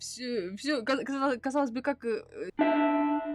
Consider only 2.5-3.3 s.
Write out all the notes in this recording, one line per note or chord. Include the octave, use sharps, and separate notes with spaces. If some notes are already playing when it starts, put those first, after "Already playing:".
D4 E5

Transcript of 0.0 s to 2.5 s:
все, все казалось бы, как э,